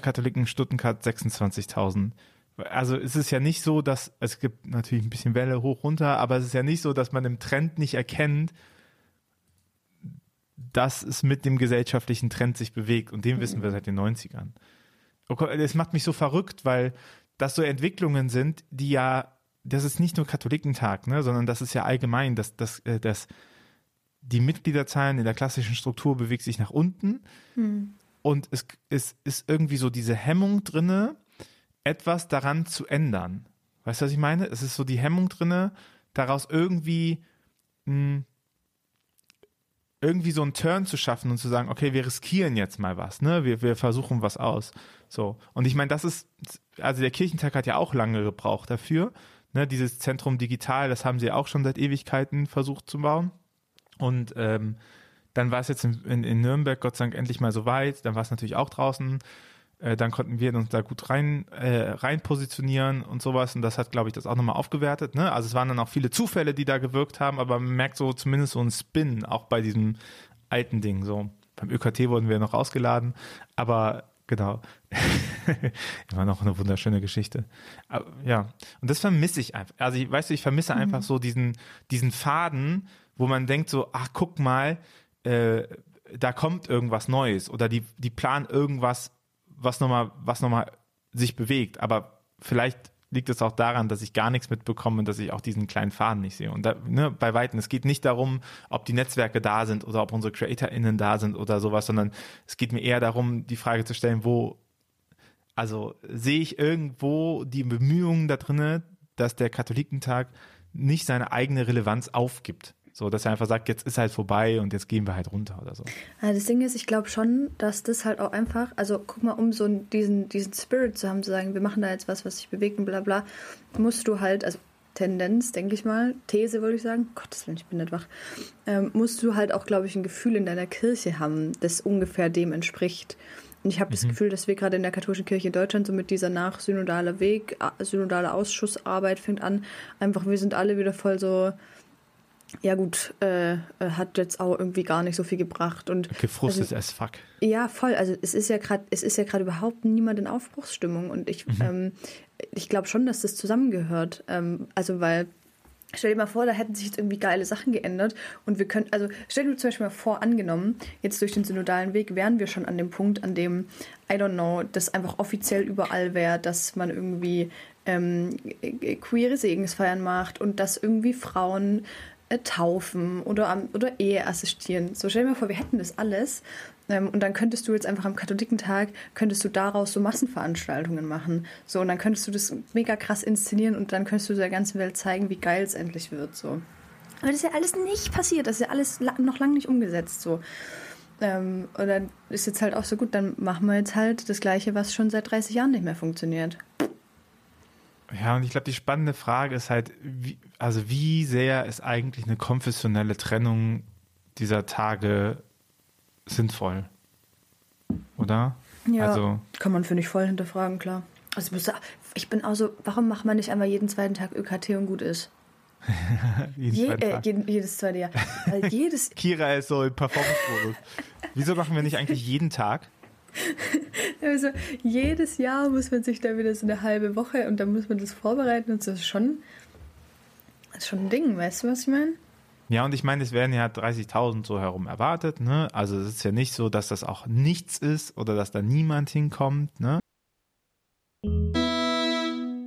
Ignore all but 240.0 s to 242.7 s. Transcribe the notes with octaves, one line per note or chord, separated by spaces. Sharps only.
E2 G#3
B3 E4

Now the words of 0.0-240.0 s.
Katholiken Stuttgart, 26.000. Also es ist ja nicht so, dass es gibt natürlich ein bisschen Welle hoch runter, aber es ist ja nicht so, dass man im Trend nicht erkennt, dass es mit dem gesellschaftlichen Trend sich bewegt und den wissen wir seit den 90ern. Es macht mich so verrückt, weil das so Entwicklungen sind, die ja, das ist nicht nur Katholikentag, ne, sondern das ist ja allgemein, dass, dass, äh, dass die Mitgliederzahlen in der klassischen Struktur bewegt sich nach unten hm. und es, es ist irgendwie so diese Hemmung drinne, etwas daran zu ändern. Weißt du, was ich meine? Es ist so die Hemmung drinne, daraus irgendwie mh, hm, irgendwie so einen Turn zu schaffen und zu sagen, okay, wir riskieren jetzt mal was, ne? Wir, wir versuchen was aus. So. Und ich meine, das ist, also der Kirchentag hat ja auch lange gebraucht dafür. Ne? Dieses Zentrum digital, das haben sie auch schon seit Ewigkeiten versucht zu bauen. Und ähm, dann war es jetzt in, in, in Nürnberg Gott sei Dank endlich mal so weit. Dann war es natürlich auch draußen äh, dann konnten wir uns da gut rein, äh, rein positionieren und sowas. Und das hat, glaube ich, das auch nochmal aufgewertet. Ne? Also es waren dann auch viele Zufälle, die da gewirkt haben, aber man merkt so zumindest so ein Spin auch bei diesem alten Ding. So beim ÖKT wurden wir noch ausgeladen, aber genau. Immer noch eine wunderschöne Geschichte. Aber, ja, und das vermisse ich einfach. Also ich weißt du, ich vermisse mhm. einfach so diesen, diesen Faden, wo man denkt so, ach guck mal, äh, da kommt irgendwas Neues oder die, die planen irgendwas was nochmal, was nochmal sich bewegt. Aber vielleicht liegt es auch daran, dass ich gar nichts mitbekomme und dass ich auch diesen kleinen Faden nicht sehe. Und da, ne, bei Weitem, es geht nicht darum, ob die Netzwerke da sind oder ob unsere CreatorInnen da sind oder sowas, sondern es geht mir eher darum, die Frage zu stellen, wo, also sehe ich irgendwo die Bemühungen da drinnen, dass der Katholikentag nicht seine eigene Relevanz aufgibt. So, dass er einfach sagt, jetzt ist halt vorbei und jetzt gehen wir halt runter oder so. Also das Ding ist, ich glaube schon, dass das halt auch einfach, also guck mal, um so diesen, diesen Spirit zu haben, zu sagen, wir machen da jetzt was, was sich bewegt und bla bla, musst du halt, also Tendenz, denke ich mal, These würde ich sagen, Gottes Willen, ich bin nicht wach, ähm, musst du halt auch, glaube ich, ein Gefühl in deiner Kirche haben, das ungefähr dem entspricht. Und ich habe mhm. das Gefühl, dass wir gerade in der katholischen Kirche in Deutschland so mit dieser nachsynodale Weg, synodale Ausschussarbeit fängt an, einfach wir sind alle wieder voll so, ja gut, äh, hat jetzt auch irgendwie gar nicht so viel gebracht und gefrustet also, as fuck. Ja, voll. Also es ist ja gerade, es ist ja gerade überhaupt niemand in Aufbruchsstimmung und ich, mhm. ähm, ich glaube schon, dass das zusammengehört. Ähm, also weil Stell dir mal vor, da hätten sich jetzt irgendwie geile Sachen geändert und wir können, also stell dir zum Beispiel mal vor, angenommen, jetzt durch den synodalen Weg wären wir schon an dem Punkt, an dem, I don't know, das einfach offiziell überall wäre, dass man irgendwie ähm, queere Segensfeiern macht und dass irgendwie Frauen äh, taufen oder, oder Ehe assistieren. So stell dir mal vor, wir hätten das alles ähm, und dann könntest du jetzt einfach am Katholikentag, könntest du daraus so Massenveranstaltungen machen. So und dann könntest du das mega krass inszenieren und dann könntest du der ganzen Welt zeigen, wie geil es endlich wird. So. Aber das ist ja alles nicht passiert, das ist ja alles noch lange nicht umgesetzt. So. Ähm, und dann ist jetzt halt auch so gut, dann machen wir jetzt halt das Gleiche, was schon seit 30 Jahren nicht mehr funktioniert. Ja, und ich glaube, die spannende Frage ist halt, wie, also wie sehr ist eigentlich eine konfessionelle Trennung dieser Tage sinnvoll? Oder? Ja, also, kann man, finde ich, voll hinterfragen, klar. Also ich bin auch so, warum macht man nicht einmal jeden zweiten Tag ÖKT und gut ist? Je, äh, jeden, jedes zweite Jahr. Weil jedes Kira ist so im Performance-Modus. Wieso machen wir nicht eigentlich jeden Tag? Also jedes Jahr muss man sich da wieder so eine halbe Woche und dann muss man das vorbereiten und das ist schon, das ist schon ein Ding, weißt du, was ich meine? Ja, und ich meine, es werden ja 30.000 so herum erwartet, ne? Also es ist ja nicht so, dass das auch nichts ist oder dass da niemand hinkommt, ne?